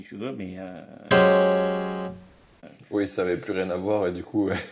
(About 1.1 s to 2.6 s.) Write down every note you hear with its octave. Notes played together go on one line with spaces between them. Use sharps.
F#3 G#3 C#4 G4 C5